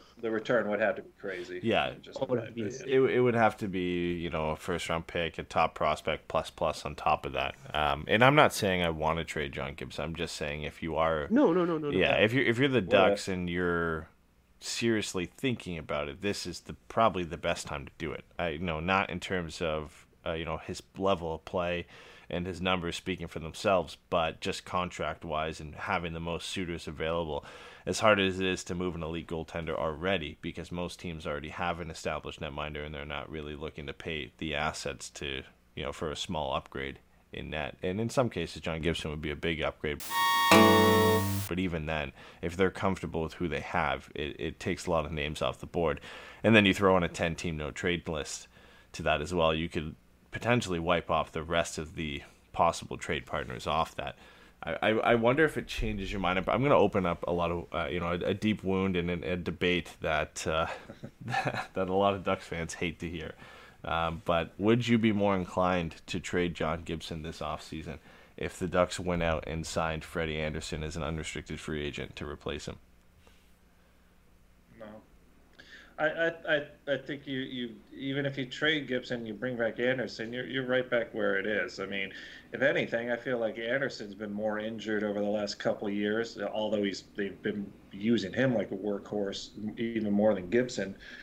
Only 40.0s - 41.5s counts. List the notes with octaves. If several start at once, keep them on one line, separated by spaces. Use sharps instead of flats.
A#5 C#6
G2 E3 F#3 A3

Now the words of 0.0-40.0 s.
the return would have to be crazy. Yeah. Just Oh, it'd be. It, it would have to be, you know, a first round pick, a top prospect plus plus on top of that. Um, and I'm not saying I want to trade John Gibson. I'm just saying if you are, No, no, no, no. no. yeah, if you're if you're the Well, Ducks and you're seriously thinking about it, this is the probably the best time to do it. I you know not in terms of uh, you know his level of play and his numbers speaking for themselves, but just contract wise and having the most suitors available. As hard as it is to move an elite goaltender already, because most teams already have an established netminder and they're not really looking to pay the assets to you know for a small upgrade in net. And in some cases, John Gibson would be a big upgrade.